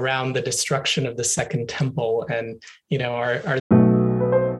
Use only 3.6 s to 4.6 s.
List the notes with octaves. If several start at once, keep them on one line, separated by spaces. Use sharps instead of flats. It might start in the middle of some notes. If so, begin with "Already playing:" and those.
B1 B2 A3
B4
C5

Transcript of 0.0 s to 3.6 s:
around the destruction of the Second Temple, and you know are are